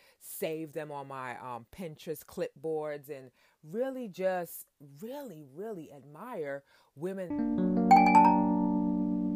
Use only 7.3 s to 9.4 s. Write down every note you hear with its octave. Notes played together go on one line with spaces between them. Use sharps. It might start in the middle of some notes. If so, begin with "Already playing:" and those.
Already playing: D4
A#3
F#3
A#3
G5
D4 G#5
G#5
D4 A5
A#5